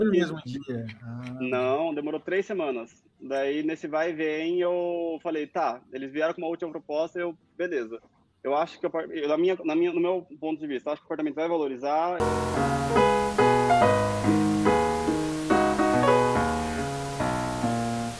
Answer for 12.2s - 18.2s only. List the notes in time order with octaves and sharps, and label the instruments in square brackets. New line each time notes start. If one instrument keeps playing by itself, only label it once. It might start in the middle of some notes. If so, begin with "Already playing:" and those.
Already playing: [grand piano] F1 F#4 A#4
D#2 C#3
A#4
C#2 G#4 B4
B2 G#4 B4
F5
G#1 B4 D#5
G#2 D#3
D#2 G#4 B4
D#3
C#2 D#4 F#4
D#4 F#4
B2
C#5
G#4 B4
D#2
C#3
B1
A#2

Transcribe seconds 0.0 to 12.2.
no mesmo dia. Ah, Não, demorou três semanas. Daí, nesse vai e vem, eu falei, tá, eles vieram com uma última proposta, eu, beleza. Eu acho que, eu, na minha, na minha, no meu ponto de vista, eu acho que o apartamento vai valorizar,